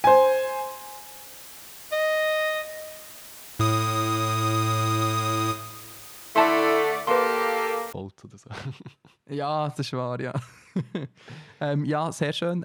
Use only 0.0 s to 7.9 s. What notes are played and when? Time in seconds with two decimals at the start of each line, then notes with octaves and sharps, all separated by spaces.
0.04 C5 G#5
1.92 D#5
3.59 A2 D#6
6.36 D3 A3 E4 D5 A5 C6
7.07 A#3 G4 A4 B4 C6